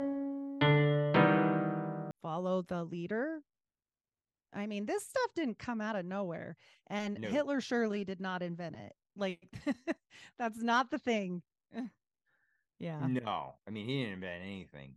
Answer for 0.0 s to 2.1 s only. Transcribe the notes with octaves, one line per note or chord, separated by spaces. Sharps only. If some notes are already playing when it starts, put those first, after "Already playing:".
Already playing: C#4
D3 D4
D#3 E3 G3 B3 D#4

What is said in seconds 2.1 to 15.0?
follow the leader I mean, this stuff didn't come out of nowhere. And No. Hitler surely did not invent it. Like, that's not the thing. yeah. No, I mean he didn't invent anything.